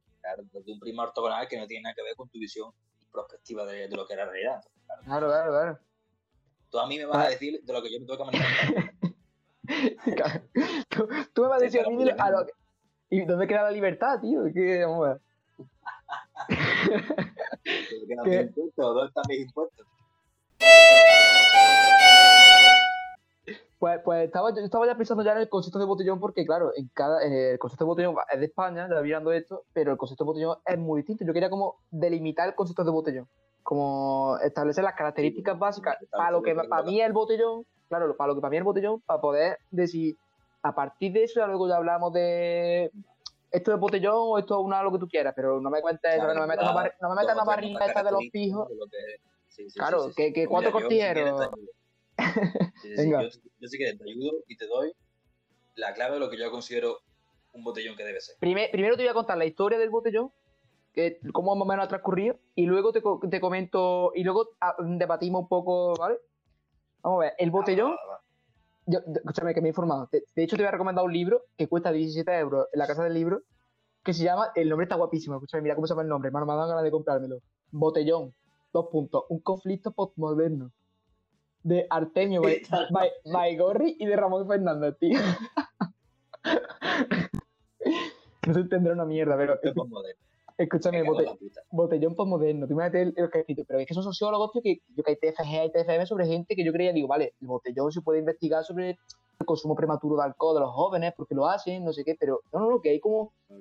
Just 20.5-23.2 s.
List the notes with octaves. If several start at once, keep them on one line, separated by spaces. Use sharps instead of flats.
E5
F#5
G5
F#5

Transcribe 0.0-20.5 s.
Claro, desde un prima ortogonal que no tiene nada que ver con tu visión y perspectiva de, de lo que era la realidad. Claro, claro, claro. Tú a mí me vas a ah. decir de lo que yo me tengo que manifestar. tú, tú, me vas a decir a mí de, a lo que... ¿Y dónde queda la libertad, tío? ¿Qué, vamos. ¿Dónde están mis impuestos?